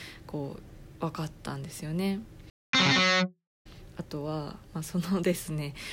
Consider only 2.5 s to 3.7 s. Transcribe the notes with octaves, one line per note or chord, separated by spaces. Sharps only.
C4
F#3
C#3
C4
F#3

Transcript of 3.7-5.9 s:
あとは、まあ、そのですね